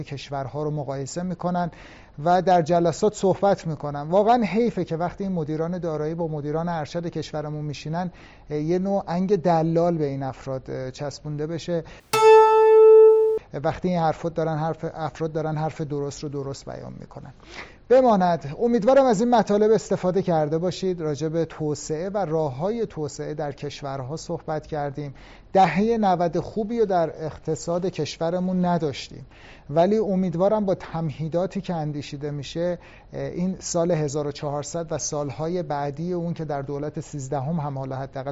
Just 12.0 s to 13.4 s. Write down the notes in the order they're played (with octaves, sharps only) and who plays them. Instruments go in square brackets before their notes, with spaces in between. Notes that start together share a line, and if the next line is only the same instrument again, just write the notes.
[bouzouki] A4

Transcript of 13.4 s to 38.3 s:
وقتی این حرفات دارن حرف افراد دارن حرف درست رو درست بیان می‌کنن. بماند. امیدوارم از این مطالب استفاده کرده باشید. راجع به توسعه و راه های توسعه در کشورها صحبت کردیم. دهه 90 خوبی رو در اقتصاد کشورمون نداشتیم. ولی امیدوارم با تمهیداتی که اندیشیده میشه این سال 1400 و سالهای بعدی اون که در دولت 13 هم, هم حالا حداقل